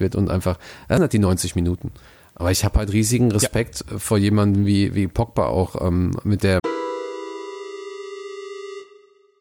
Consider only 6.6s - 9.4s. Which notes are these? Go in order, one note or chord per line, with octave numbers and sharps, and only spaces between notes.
E4 G4 G#4 A#4 B4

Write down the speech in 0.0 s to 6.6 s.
wird und einfach, er hat die 90 Minuten. Aber ich habe halt riesigen Respekt vor jemandem wie, wie Pogba auch ähm, mit der